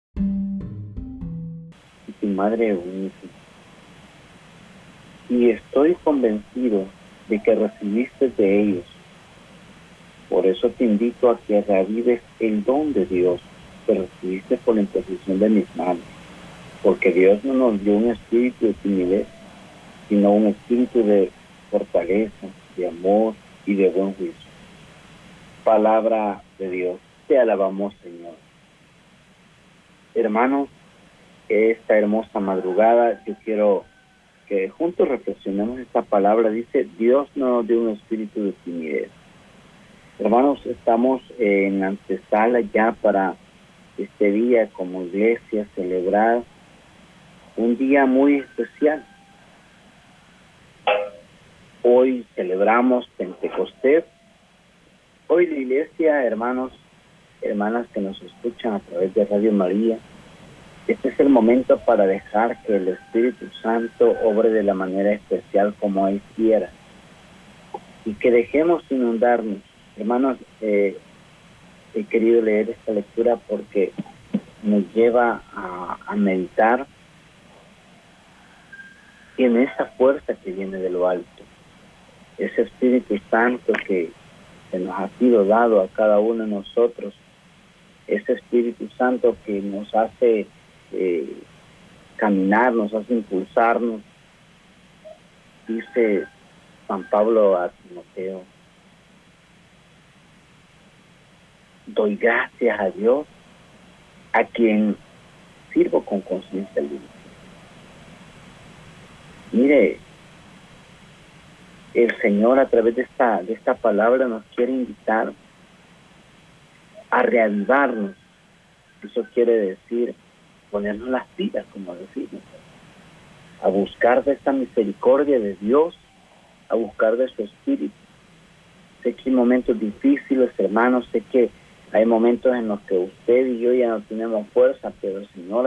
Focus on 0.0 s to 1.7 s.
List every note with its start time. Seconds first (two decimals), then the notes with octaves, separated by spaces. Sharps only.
0.16 G3
0.61 G#2
0.97 C4
1.21 E3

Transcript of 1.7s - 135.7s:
y tu madre Eunice. Y estoy convencido de que recibiste de ellos. Por eso te invito a que revives el don de Dios que recibiste por la intercesión de mis manos. Porque Dios no nos dio un espíritu de timidez, sino un espíritu de fortaleza, de amor y de buen juicio. Palabra de Dios, te alabamos Señor. Hermanos, esta hermosa madrugada yo quiero que juntos reflexionemos esta palabra. Dice, Dios no nos dio un espíritu de timidez. Hermanos, estamos en antesala ya para este día como iglesia celebrar un día muy especial Hoy celebramos Pentecostés. Hoy la iglesia, hermanos, hermanas que nos escuchan a través de Radio María, este es el momento para dejar que el Espíritu Santo obre de la manera especial como Él quiera y que dejemos inundarnos. Hermanos, eh, he querido leer esta lectura porque nos lleva a, a meditar en esa fuerza que viene de lo alto ese Espíritu Santo que, nos ha sido dado a cada uno de nosotros, ese Espíritu Santo que nos hace eh, caminar, nos hace impulsarnos, dice San Pablo a Timoteo, doy gracias a Dios a quien sirvo con conciencia libre. Mire, el Señor a través de esta, de esta palabra nos quiere invitar a reavivarnos. Eso quiere decir ponernos las pilas, como decimos, a buscar de esta misericordia de Dios, a buscar de su Espíritu. Sé que hay momentos difíciles, hermanos, sé que hay momentos en los que usted y yo ya no tenemos fuerza, pero el Señor